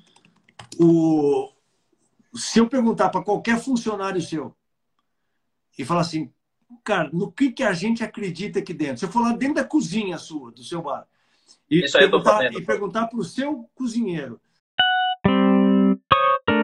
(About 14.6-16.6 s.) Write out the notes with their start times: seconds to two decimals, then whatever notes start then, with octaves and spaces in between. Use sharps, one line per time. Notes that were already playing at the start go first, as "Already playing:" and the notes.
14.79 F#5
15.25 G3 C4
16.12 C5 C#5 C#6 D#6
16.48 A3 D4 A#4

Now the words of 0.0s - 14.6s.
o, se eu perguntar para qualquer funcionário seu e falar assim, cara, no que, que a gente acredita aqui dentro? Se eu for lá dentro da cozinha sua, do seu bar, e Isso perguntar, e perguntar para o seu cozinheiro,